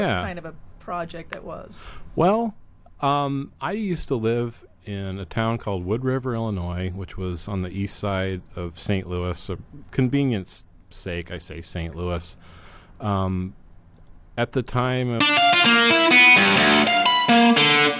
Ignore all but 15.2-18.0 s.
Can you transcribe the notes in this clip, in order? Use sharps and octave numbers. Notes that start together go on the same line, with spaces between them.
D4
F5
F4
A#3
E4
B3
G2
D2
F5
B5
A#3
D3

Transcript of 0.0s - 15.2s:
Yeah. kind of a project that was? Well, um, I used to live in a town called Wood River, Illinois, which was on the east side of St. Louis. So, convenience sake, I say St. Louis. Um, at the time, I